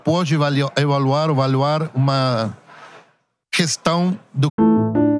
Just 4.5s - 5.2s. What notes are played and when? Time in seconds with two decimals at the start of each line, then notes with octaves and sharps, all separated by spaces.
4.58 E3 A3
4.76 A2
4.95 D4